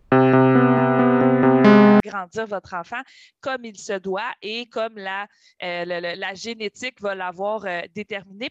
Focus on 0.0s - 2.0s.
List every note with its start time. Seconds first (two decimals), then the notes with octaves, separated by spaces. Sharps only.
0.12 C3
0.33 C3
0.55 B3
0.78 B3
0.99 B3
1.21 C3
1.43 C3
1.64 G#3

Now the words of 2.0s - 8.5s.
grandir votre enfant comme il se doit et comme la, euh, la, génétique va l'avoir déterminé